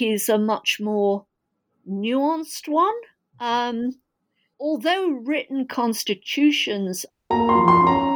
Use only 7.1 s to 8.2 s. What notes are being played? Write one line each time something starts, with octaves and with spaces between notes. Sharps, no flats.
A#3 A#5
C6
F3
C6
C#4
A#5